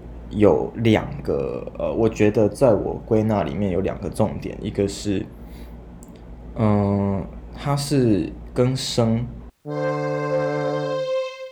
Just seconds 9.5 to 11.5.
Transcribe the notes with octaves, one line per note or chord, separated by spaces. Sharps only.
D3 C5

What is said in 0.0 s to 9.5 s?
有两个呃，我觉得在我归纳里面有两个重点，一个是，嗯、它是跟生